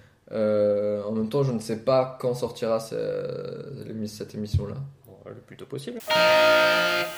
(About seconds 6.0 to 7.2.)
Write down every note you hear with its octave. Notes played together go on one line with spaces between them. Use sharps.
F3 A#4 D#5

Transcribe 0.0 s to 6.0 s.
En même temps, je ne sais pas quand sortira cette émission-là. Bon, le plus tôt possible.